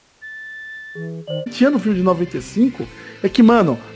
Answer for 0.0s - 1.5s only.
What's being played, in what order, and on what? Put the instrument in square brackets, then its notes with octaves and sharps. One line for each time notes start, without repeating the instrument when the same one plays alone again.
[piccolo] A6
[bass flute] E3 [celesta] G#4
[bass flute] D#3 [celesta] C5 D5 [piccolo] F#7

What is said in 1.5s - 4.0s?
tinha no filme de 95, é que, mano,